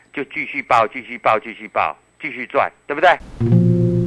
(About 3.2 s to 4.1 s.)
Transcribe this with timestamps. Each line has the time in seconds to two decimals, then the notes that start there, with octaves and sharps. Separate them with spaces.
3.41 A#2
3.46 B2
3.52 F3